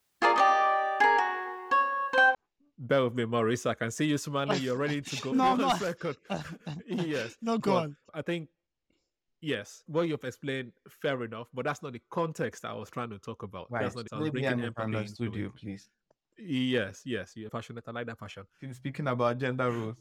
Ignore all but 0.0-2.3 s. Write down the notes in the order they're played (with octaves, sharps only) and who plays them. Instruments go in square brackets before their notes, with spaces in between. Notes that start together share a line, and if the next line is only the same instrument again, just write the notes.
[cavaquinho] F4 G#4 A#4 D5
G4 D5 D#5
G#4 A#4
F#4
C#5
C5 G5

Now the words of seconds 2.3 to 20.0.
bear with me, Morris. I can see you smiling. You're ready to go. no, no. second. yes. No, go on. I think yes, what you've explained, fair enough, but that's not the context I was trying to talk about. Right. That's not the, Maybe I you, please. Yes, yes, you're passionate. I like that passion. Speaking about gender roles.